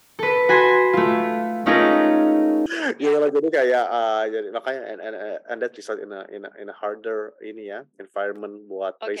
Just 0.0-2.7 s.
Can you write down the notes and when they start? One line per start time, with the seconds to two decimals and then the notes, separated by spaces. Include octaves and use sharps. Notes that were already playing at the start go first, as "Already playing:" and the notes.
0.19 A4 B4
0.49 F#4 G#5 B5 C6
0.93 A3 F4
1.66 A3 C#4 D#4 F4 G#4 A#4